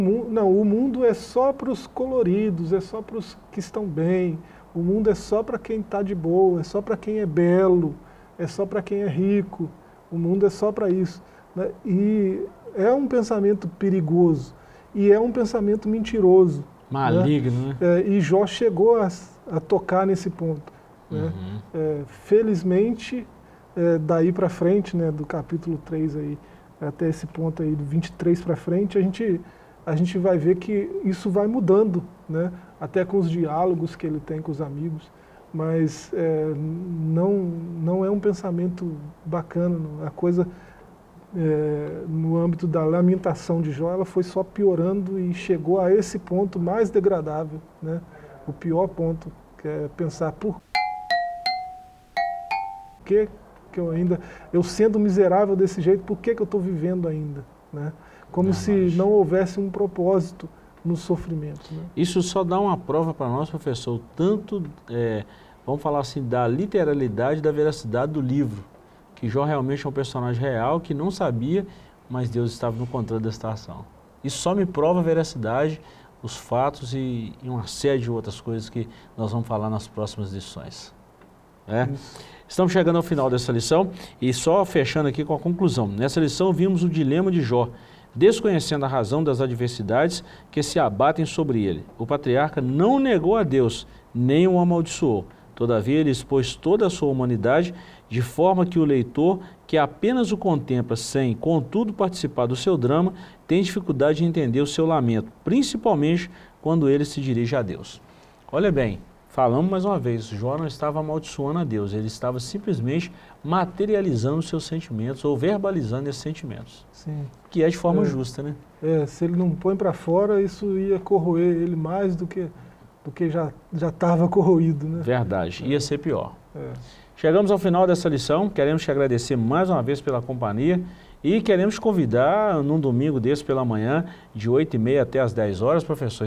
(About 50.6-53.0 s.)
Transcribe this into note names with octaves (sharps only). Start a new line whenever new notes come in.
F#5 G#5
F5
F#5
F5 G5
G5 A5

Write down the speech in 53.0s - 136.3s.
que, que eu ainda, eu sendo miserável desse jeito, por que, que eu estou vivendo ainda? Né? Como não, se mas... não houvesse um propósito no sofrimento. Né? Isso só dá uma prova para nós, professor, tanto, é, vamos falar assim, da literalidade da veracidade do livro, que Jó realmente é um personagem real que não sabia, mas Deus estava no controle da situação. Isso só me prova a veracidade, os fatos e, e uma série de outras coisas que nós vamos falar nas próximas lições. É? Estamos chegando ao final dessa lição e só fechando aqui com a conclusão. Nessa lição vimos o dilema de Jó, desconhecendo a razão das adversidades que se abatem sobre ele. O patriarca não negou a Deus, nem o amaldiçoou. Todavia, ele expôs toda a sua humanidade, de forma que o leitor, que apenas o contempla sem, contudo, participar do seu drama, tem dificuldade de entender o seu lamento, principalmente quando ele se dirige a Deus. Olha bem, Falamos mais uma vez, Jó não estava amaldiçoando a Deus, ele estava simplesmente materializando seus sentimentos ou verbalizando esses sentimentos. Sim. Que é de forma é. justa, né? É, se ele não põe para fora, isso ia corroer ele mais do que, do que já estava corroído, né? Verdade, ia ser pior. É. Chegamos ao final dessa lição, queremos te agradecer mais uma vez pela companhia e queremos te convidar num domingo desse pela manhã, de 8h30 até as 10 horas, professor,